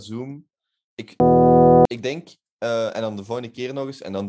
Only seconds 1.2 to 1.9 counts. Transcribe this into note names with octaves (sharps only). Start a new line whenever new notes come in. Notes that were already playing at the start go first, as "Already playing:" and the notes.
Already playing: E2 B2 B3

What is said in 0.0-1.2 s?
Zoom. Ik,